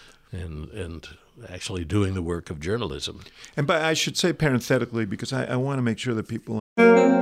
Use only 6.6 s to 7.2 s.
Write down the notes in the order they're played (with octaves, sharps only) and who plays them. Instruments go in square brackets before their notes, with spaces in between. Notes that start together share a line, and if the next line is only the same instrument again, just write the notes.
[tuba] F#3 [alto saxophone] A#3
[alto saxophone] C4